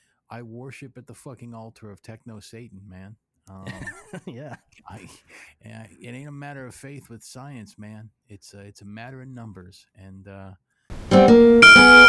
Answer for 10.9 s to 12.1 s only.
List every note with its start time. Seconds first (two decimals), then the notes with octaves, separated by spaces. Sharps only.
11.11 G3 B3 C4
11.28 A#3
11.62 E4 F6 D7
11.75 B3 G#4 B4